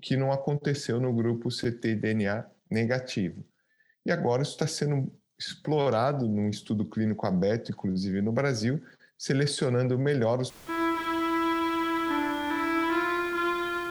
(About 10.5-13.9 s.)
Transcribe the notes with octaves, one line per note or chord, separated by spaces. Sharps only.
E4
E4
D4
E4
F4
F4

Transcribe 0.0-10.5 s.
que não aconteceu no grupo ctDNA negativo. E agora isso está sendo explorado num estudo clínico aberto, inclusive no Brasil, selecionando melhor os